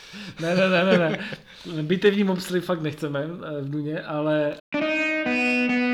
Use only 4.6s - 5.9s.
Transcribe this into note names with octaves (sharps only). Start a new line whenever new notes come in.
D4
D#4
B3
B3